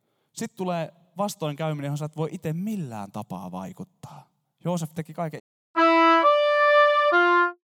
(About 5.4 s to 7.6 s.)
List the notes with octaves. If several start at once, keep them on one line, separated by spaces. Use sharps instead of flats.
E4
D5
F4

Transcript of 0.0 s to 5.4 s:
Sitten tulee vastoinkäyminen, johon sä et voi itse millään tapaa vaikuttaa. Joosef teki kaiken